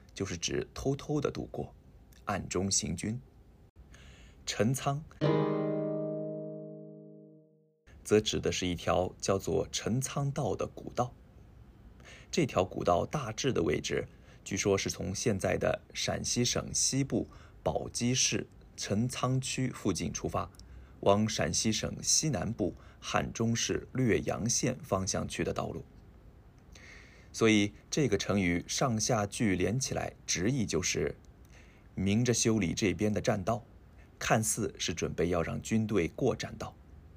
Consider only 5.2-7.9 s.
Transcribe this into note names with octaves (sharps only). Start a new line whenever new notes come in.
D#3 G3 G#3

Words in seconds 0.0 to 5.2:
就是指偷偷的渡过，暗中行军。陈仓